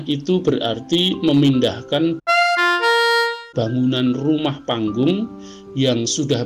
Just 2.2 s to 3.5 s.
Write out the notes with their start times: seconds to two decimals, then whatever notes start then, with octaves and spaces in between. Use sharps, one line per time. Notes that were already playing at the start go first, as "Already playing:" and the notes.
2.28 F5
2.57 F4
2.82 A#4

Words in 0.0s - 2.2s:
itu berarti memindahkan